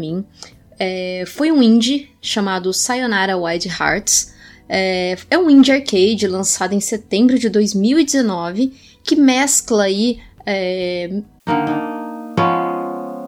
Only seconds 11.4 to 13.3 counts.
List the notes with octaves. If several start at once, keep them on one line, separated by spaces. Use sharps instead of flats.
D3 D#3 A#3 D#4
D4 D#4
F3 G#3 B3 C#4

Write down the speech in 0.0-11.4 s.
mim, é, foi um indie chamado Sayonara Wild Hearts. É, é um indie arcade lançado em setembro de 2019 que mescla aí é,